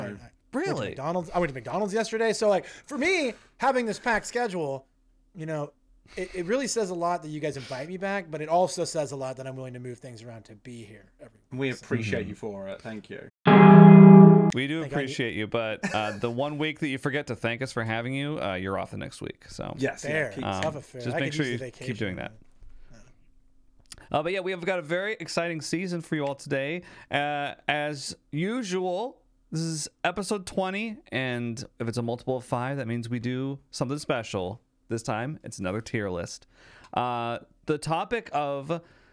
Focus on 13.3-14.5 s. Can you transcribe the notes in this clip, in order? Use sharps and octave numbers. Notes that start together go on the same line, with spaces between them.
E3 G3 G#4 D#5